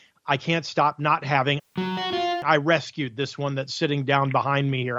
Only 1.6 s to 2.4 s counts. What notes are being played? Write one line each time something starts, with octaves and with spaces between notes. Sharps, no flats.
F#3
F#4
F4